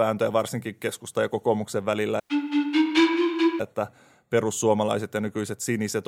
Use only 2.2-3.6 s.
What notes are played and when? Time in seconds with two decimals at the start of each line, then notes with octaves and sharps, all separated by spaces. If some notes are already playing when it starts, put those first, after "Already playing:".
2.30 D4
2.52 D4
2.74 D#4
2.96 E4
3.17 F4
3.39 E4